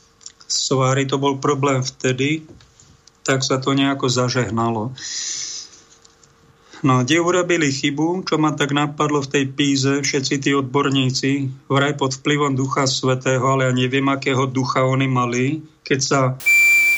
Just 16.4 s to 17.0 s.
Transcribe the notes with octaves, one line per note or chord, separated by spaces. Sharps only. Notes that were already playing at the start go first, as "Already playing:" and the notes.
D7